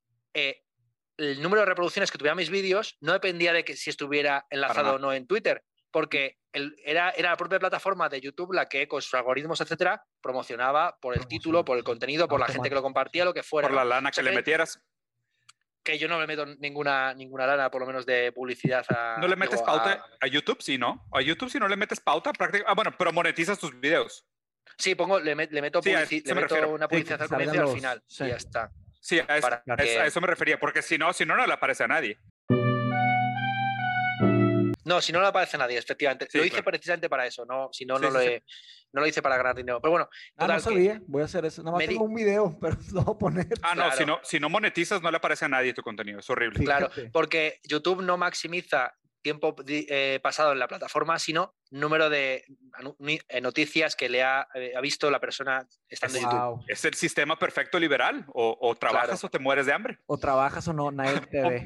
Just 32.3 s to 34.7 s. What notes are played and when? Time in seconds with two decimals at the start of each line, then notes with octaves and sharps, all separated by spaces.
32.50 B2 G#3 B3 D5
32.92 F#5
33.36 G5
33.78 F#5
34.20 A#2 G3 A#3 D4 F4 E5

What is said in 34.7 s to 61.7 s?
No, si no le aparece a nadie, efectivamente. lo hice precisamente para eso, no, si no, no, lo no lo hice para ganar dinero. Pero bueno. Ah, no sabía, voy a hacer eso. Nada más tengo un video, pero lo voy a poner. Ah, no, si no, si no monetizas, no le aparece a nadie tu contenido, es horrible. Claro, porque YouTube no maximiza tiempo eh, pasado en la plataforma, sino número de eh, noticias que le ha, eh, ha visto la persona estando en YouTube. Es el sistema perfecto liberal. O, trabajas o te mueres de hambre. O trabajas o no, nadie te ve.